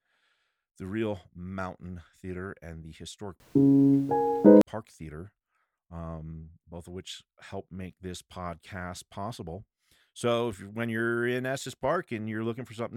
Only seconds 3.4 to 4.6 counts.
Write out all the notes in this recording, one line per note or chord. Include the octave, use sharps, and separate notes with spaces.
C#3
A#4 G#5
G#3 D#4 G#4 B4 C5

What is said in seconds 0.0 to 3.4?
the Reel Mountain Theater and the Historic